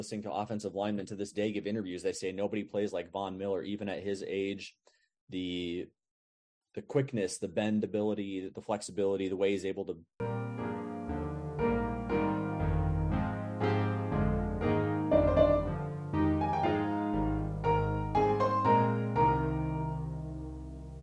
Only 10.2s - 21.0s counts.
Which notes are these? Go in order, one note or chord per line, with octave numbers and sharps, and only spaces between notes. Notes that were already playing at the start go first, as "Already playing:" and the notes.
Already playing: A#2 G3 C4 A#4
G2 F3 A#3 D4 G#4
D#2 D3 F3
A#1 G#2 G3 A#3 A#4
G#2 D#3 G3 C4 F4 A#4
G1 F2 D#3
G#2 F3 G#3 C4
G#2 F3 C4 G4 G#4
G1 F2 D3 F3 G#3
G#2 D#3 A#3 D#4 G#4 A#4
G1 F2 D#3 G3 C4 D4 D5
C5
D4 D5
G2 D3 F3
F2 D#3 G#3 D#4 G4
G#5
G5
G#2 F3 G#3 D#4 F4 G#4 F5
G#1 G#2 D#3 G3
G#1 G#2 D#3 A#4 A#5
G#2 G3 C4 G#4 G#5
C5 C6
A#2 G#3 C4 A#4 A#5
C2 C3 D#3 A#4 A#5